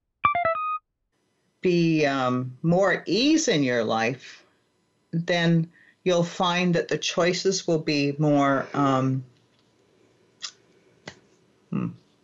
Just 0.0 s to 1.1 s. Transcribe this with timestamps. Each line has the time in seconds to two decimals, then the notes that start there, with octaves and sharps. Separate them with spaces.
0.25 D6
0.35 F5
0.45 E5
0.55 D#6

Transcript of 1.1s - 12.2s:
be um, more ease in your life, then you'll find that the choices will be more um, hmm,